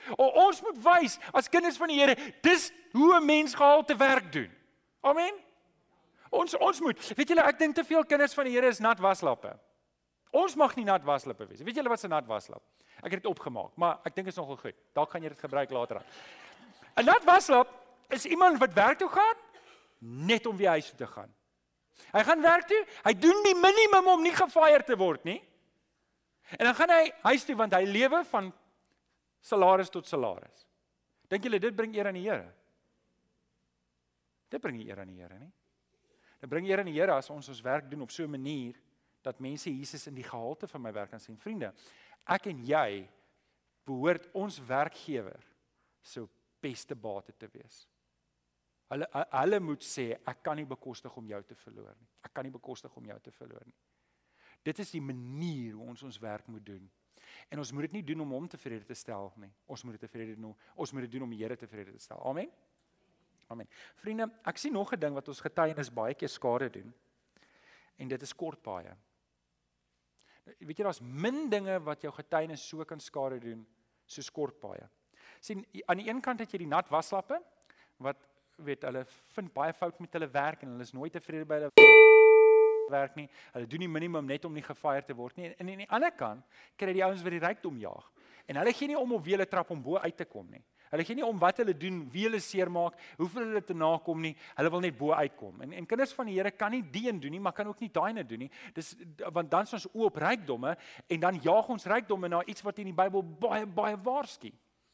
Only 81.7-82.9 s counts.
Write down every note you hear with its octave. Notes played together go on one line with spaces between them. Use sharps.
A4